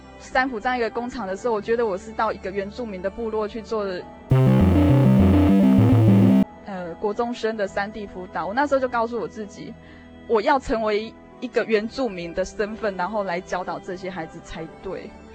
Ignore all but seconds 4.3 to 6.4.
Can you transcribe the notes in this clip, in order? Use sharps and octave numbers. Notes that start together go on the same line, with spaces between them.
C3
G3
F2
D4
C3
G3
F2
D4
G3
C4
A2
A2
G3
C4